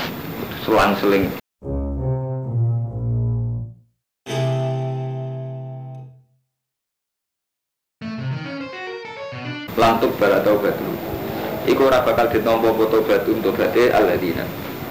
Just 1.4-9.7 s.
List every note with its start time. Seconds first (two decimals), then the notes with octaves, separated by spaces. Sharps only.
1.63 C#2
1.99 C3
2.42 A#2
2.89 A#1
4.26 C3 E3 A3 E4 G#4
8.02 A3
8.18 C3
8.31 D#3
8.44 C#4
8.61 C5
8.73 F#4
8.87 A#4
9.05 A4
9.17 C#5
9.32 B2
9.45 D4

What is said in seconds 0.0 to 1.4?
selang-seling.